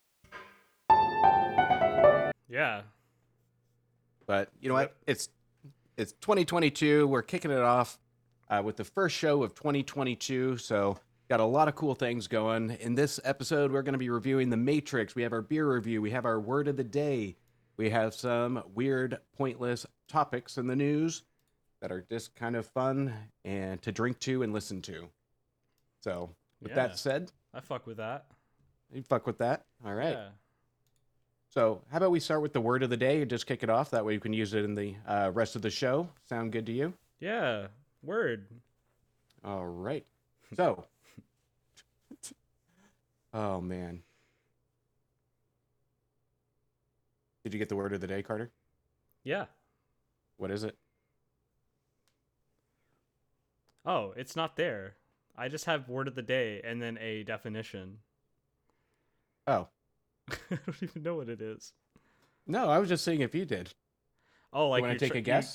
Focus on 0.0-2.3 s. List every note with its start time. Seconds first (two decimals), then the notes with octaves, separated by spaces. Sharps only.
0.90 A5
1.24 G5
1.58 F#5
1.70 F#5
1.81 E5
1.98 E5
2.04 D5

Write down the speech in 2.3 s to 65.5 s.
yeah But you know what? It's it's 2022. We're kicking it off uh, with the first show of 2022. So got a lot of cool things going. In this episode, we're going to be reviewing The Matrix. We have our beer review. We have our word of the day. We have some weird, pointless topics in the news that are just kind of fun and to drink to and listen to. So with Yeah. that said, i fuck with that you fuck with that. All right. yeah So, how about we start with the word of the day and just kick it off? That way, you can use it in the uh, rest of the show. Sound good to you? yeah word All right. So, oh man, did you get the word of the day, Carter? yeah What is it? Oh, it's not there. I just have word of the day and then a definition. Oh I don't even know what it is. no, I was just seeing if you did. Oh, like wanna you're take tr- a guess?